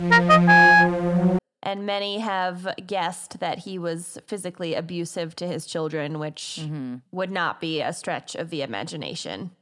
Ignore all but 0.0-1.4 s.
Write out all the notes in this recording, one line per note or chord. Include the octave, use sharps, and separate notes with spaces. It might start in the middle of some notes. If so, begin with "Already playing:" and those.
Already playing: F3
A#4
D#5
G#5
F#3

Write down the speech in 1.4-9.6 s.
and many have guessed that he was physically abusive to his children, which would not be a stretch of the imagination.